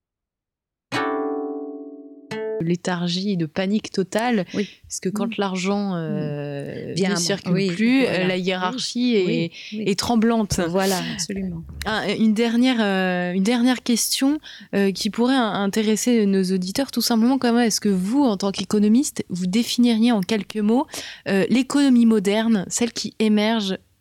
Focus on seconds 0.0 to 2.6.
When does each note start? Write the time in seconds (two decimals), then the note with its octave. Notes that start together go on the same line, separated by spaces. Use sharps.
0.92 C#4 D4 E4 F#4 G4 A4
2.31 A3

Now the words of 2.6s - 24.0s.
léthargie et de panique totale. Oui. Parce que quand l'argent euh, ne circule plus, la hiérarchie est, tremblante. Voilà, absolument. une, dernière, euh, une dernière question euh, qui pourrait intéresser nos auditeurs, tout simplement, comment est-ce que vous, en tant qu'économiste, vous définiriez en quelques mots l'économie moderne, celle qui émerge